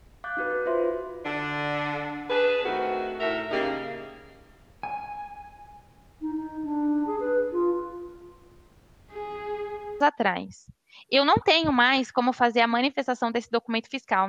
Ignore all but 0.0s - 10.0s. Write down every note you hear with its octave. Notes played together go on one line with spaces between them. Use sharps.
F5 D6 F#6 G6 A6
D#4 F#4 B4
F#4
F4 B4 C5 E5 C6
D3 D4
D4 G#4 B4
D#3 A3 C4 F#4
A2 A4 A#4 E5
C#3 A#3 D#4 G4 G#4
G#5
D#4
D#4
D4
G#4
B4
F4
G#4